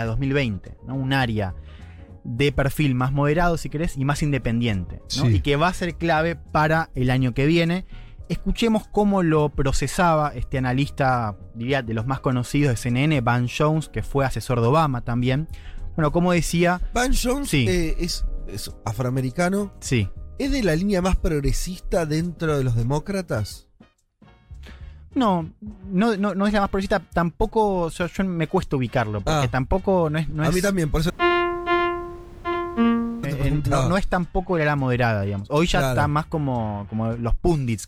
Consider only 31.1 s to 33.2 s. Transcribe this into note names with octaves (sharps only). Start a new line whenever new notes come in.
F4
F4
F4
A#3